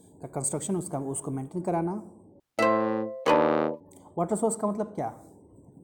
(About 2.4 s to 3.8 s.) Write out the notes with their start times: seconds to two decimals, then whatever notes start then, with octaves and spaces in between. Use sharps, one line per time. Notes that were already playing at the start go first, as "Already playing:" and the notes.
2.59 A2 C5 E5
3.26 D#2 D4 B4 C#5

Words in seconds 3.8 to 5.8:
वाटर सोर्स का मतलब क्या?